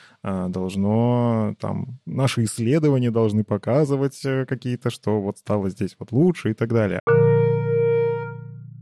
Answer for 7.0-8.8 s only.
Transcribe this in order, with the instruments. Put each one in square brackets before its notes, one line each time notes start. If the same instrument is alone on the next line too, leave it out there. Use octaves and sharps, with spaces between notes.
[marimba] A#2 D3 F3 [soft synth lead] A#4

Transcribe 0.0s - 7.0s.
а, должно там наши исследования должны показывать э, какие-то, что вот стало здесь вот лучше и так далее.